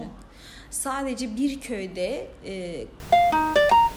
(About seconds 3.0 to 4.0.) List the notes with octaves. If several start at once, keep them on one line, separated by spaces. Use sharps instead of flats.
F5
D#4
D5
A#5